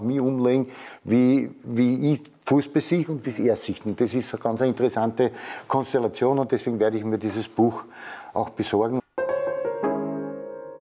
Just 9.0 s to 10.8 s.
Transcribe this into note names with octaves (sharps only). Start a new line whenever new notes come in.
C5
C#5
C5
A#4
D#3 G#3 C#4 E4 G#4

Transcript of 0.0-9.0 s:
mich umlegen, wie, wie ich Fußball sehe und wie er sich. Und das ist eine ganz interessante Konstellation und deswegen werde ich mir dieses Buch auch besorgen